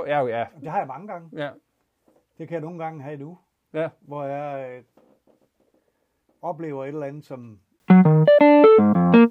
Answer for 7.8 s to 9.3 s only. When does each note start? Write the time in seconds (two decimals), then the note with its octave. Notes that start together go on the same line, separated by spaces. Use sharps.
7.90 F#3
8.05 D#3
8.28 D5
8.41 D4
8.64 A4
8.78 G#2
8.95 F2
9.14 A#3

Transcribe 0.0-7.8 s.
Ja, ja. Det har jeg mange gange. Ja, Det kan jeg nogle gange have nu, ja. hvor jeg øh, oplever et eller andet, som